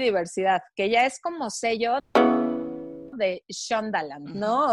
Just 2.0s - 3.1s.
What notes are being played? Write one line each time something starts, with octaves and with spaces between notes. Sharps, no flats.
C#3 E3 B3